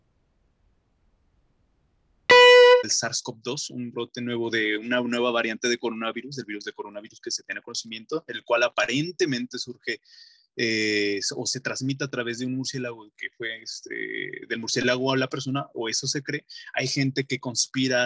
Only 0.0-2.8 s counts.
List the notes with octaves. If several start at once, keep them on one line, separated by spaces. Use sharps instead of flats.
B4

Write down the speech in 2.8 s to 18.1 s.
el SARS-CoV-2, un brote nuevo de una nueva variante de coronavirus, del virus de coronavirus que se tiene conocimiento, el cual aparentemente surge eh, o se transmite a través de un murciélago que fue este, del murciélago a la persona, o eso se cree. Hay gente que conspira,